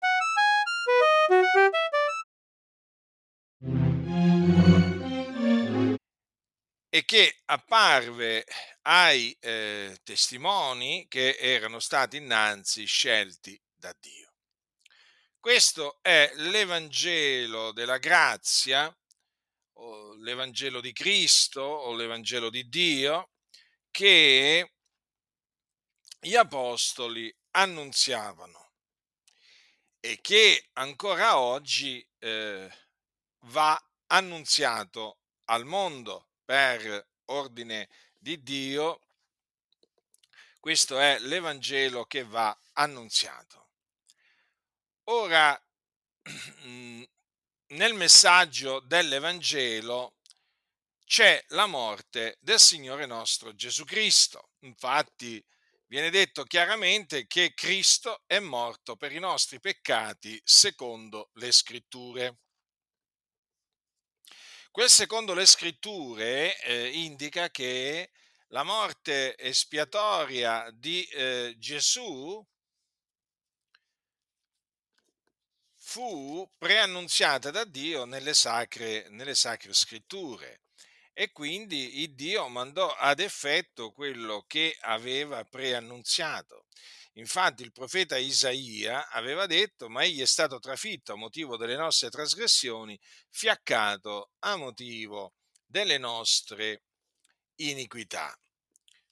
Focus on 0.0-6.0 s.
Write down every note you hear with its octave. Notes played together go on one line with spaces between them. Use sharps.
F#5
E6
G#5
F6
B4
D#5
F#4
F#5
G4
E5
D5
E6
E2 C3
F3 F4 G#5
F#2 E3 F3 F#4 F#6 C#7
C4 C5 G5
A#3 C#5 D5 A6
A2 C4 F#4 G#4